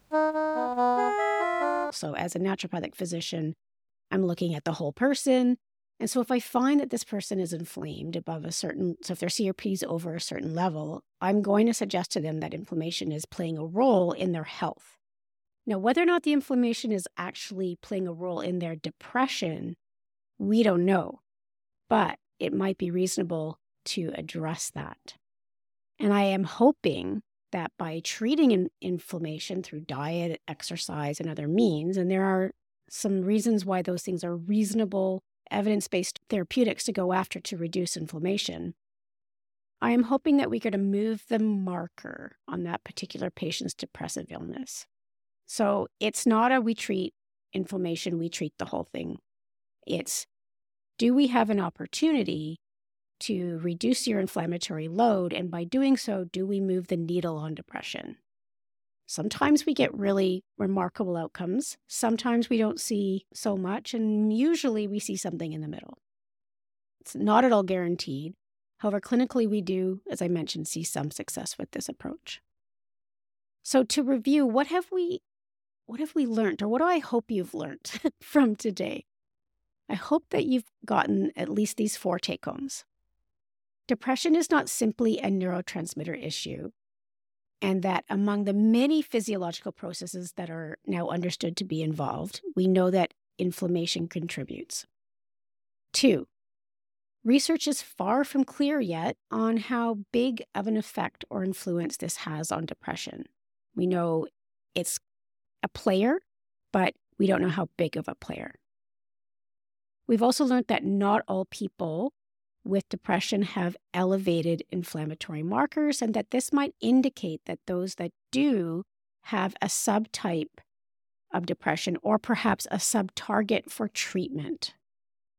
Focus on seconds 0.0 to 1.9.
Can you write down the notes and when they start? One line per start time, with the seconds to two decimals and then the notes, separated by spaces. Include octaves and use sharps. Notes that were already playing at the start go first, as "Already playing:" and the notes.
0.13 D#4
0.34 D#4
0.55 B3
0.77 B3
0.97 G#4
1.18 E5
1.40 F4
1.60 D4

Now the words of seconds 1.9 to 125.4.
So as a naturopathic physician, I'm looking at the whole person and so if I find that this person is inflamed above a certain, so if their CRP is over a certain level, I'm going to suggest to them that inflammation is playing a role in their health. Now, whether or not the inflammation is actually playing a role in their depression, we don't know, but it might be reasonable to address that. And I am hoping that by treating inflammation through diet, exercise, and other means, and there are some reasons why those things are reasonable evidence based therapeutics to go after to reduce inflammation. I am hoping that we to move the marker on that particular patient's depressive illness. So it's not a we treat inflammation, we treat the whole thing. It's do we have an opportunity to reduce your inflammatory load? And by doing so, do we move the needle on depression? Sometimes we get really remarkable outcomes. Sometimes we don't see so much, and usually we see something in the middle. It's not at all guaranteed. However, clinically, we do, as I mentioned, see some success with this approach. So, to review, what have we what have we learned, or what do I hope you've learned from today? I hope that you've gotten at least these four take homes. Depression is not simply a neurotransmitter issue and that among the many physiological processes that are now understood to be involved, we know that inflammation contributes. Two, research is far from clear yet on how big of an effect or influence this has on depression. We know it's a player, but we don't know how big of a player. We've also learned that not all people with depression have elevated inflammatory markers, and that this might indicate that those that do have a subtype of depression or perhaps a subtarget for treatment.